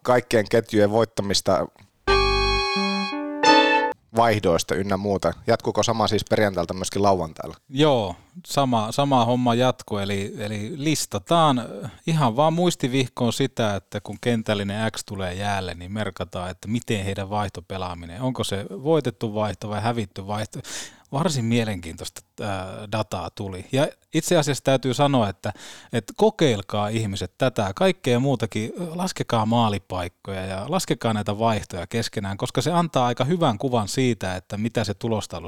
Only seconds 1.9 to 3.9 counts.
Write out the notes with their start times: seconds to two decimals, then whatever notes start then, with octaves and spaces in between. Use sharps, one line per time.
2.07 G1 G4 G#5 C#6
2.76 G3
3.12 D4
3.43 C#4 D#4 A4 B4 A5